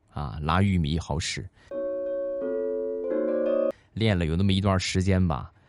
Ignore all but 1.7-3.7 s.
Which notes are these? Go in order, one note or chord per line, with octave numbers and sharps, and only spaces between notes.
B3 D#4 F#4 C#5
C#5
C4 F4 A4 C#5
C5
A#3 D#4 F#4 C#5
C5 D5
C#5 D#5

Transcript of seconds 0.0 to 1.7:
啊，拉玉米好使，